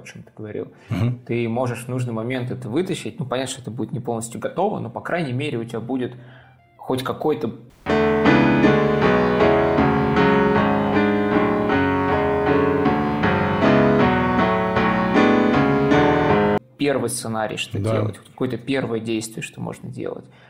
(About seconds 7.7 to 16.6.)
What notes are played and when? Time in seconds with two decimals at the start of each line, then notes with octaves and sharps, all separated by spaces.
7.86 E2 D3 A3
8.25 C#2 C#3 E3 B3 D4
8.63 D2 D3 G#3 D4
9.01 B1 B2 G#3 B3
9.40 E2 C#3 G#3 C#4 E4
9.78 E1 D2 C#3
10.16 C#2 C#3 F#3
10.55 G#1 G#2 G#3 C#4
10.93 G#2 G#3 D4
11.31 B1 A2 G#3 D4
11.69 F#2 C#3 F#3
12.08 E2 C#3 G#3
12.46 F#2 D3 G#3 C#4
12.85 E1 D2 D3
13.23 G#1 F#2 C#3 F#3
13.61 C#2 C#3 G#3 B3 E4
13.99 E2 B2 F#3
14.38 A2 F#3 A3 E4
14.76 B1 A2 F#3
15.14 A2 G#3 B3 D4
15.53 D2 C#3 G#3
15.91 E1 E2 D3 G#3 D4
16.29 G#1 G#2 G#3